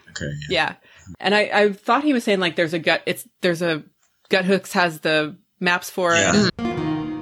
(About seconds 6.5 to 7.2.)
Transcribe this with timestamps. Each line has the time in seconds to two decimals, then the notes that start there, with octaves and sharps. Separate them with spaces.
6.59 A#3
6.65 F4
6.71 E3
6.77 D#3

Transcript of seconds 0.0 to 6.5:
okay. Yeah. Yeah. And I, I thought he was saying like there's a gut, it's, there's a, Guthooks has the maps for it Yeah.